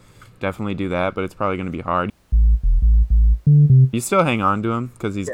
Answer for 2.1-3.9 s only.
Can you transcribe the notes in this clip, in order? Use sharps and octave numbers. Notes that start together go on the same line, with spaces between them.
A1
E1
A1
A1
D3
C3